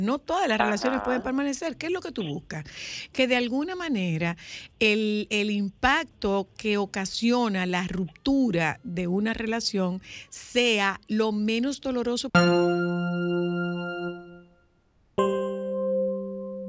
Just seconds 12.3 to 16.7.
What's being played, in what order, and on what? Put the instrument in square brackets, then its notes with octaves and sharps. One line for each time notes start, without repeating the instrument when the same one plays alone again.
[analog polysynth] F3 F6
[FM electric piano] G3 C5